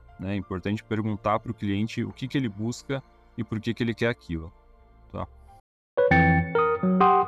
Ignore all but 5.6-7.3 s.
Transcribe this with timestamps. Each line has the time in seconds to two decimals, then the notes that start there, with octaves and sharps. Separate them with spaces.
5.97 B4 C#5
6.11 F2 E3 G5 A6 C#7
6.55 A#4 D#6
6.83 F#3
7.00 G4 F#5 G5 C6 D#6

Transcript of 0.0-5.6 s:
Né? É importante perguntar para o cliente o que, que ele busca e por que, que ele quer aquilo. Tá?